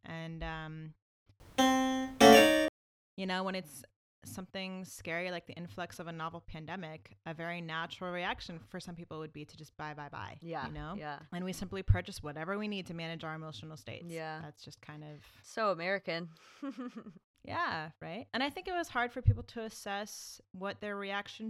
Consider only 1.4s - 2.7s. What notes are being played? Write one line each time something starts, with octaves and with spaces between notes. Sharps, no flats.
C4
A3 A#3 C#4 F#4
D#4 C#5 D5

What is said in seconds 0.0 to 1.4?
and um